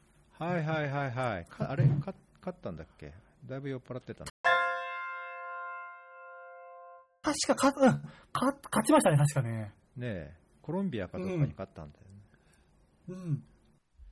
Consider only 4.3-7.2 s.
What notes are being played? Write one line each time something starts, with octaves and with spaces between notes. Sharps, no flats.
C5 F5 G#6 A6